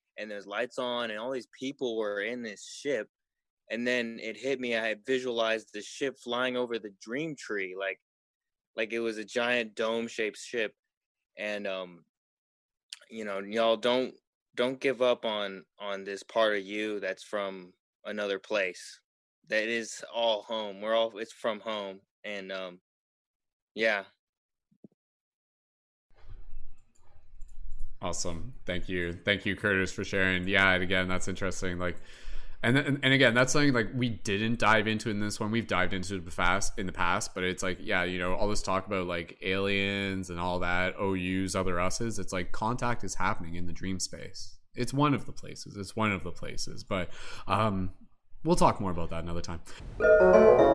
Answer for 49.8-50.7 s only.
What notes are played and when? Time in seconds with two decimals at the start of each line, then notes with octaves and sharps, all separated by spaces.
50.00 A4 B4 D#5
50.20 F#3 A5
50.33 A3 D5 G#5 C6
50.47 B2
50.59 C#3 E4 E5